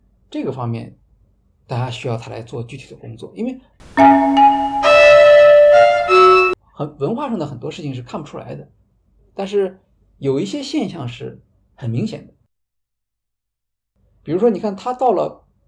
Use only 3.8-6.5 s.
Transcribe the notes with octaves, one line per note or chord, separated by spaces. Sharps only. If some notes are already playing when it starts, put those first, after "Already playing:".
C#4 E5 G#5
G#5
D5 E5
F5
F#4 E6